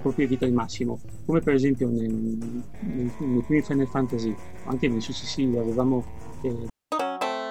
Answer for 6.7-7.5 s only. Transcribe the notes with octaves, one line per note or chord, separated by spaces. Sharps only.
D#4
F#3 C#4
A3 C4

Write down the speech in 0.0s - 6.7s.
propria vita al massimo come per esempio nel, nel, nei primi Final Fantasy anche nei successivi avevamo eh,